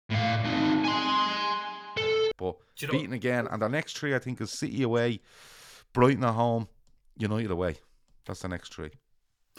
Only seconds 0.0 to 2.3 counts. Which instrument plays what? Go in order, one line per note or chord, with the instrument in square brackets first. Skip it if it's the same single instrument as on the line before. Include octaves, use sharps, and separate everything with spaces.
[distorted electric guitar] A2 F5
C4 D#4
G#5 C6
A4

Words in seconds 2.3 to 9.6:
But you beaten know, again, and the next three I think is City away, Brighton at home, United away. That's the next three.